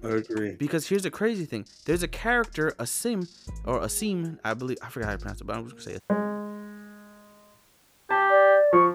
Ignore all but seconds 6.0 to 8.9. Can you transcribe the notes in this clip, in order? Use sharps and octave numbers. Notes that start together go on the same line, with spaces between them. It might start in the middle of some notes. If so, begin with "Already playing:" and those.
G#3
G4 A5
D5
F3 C#6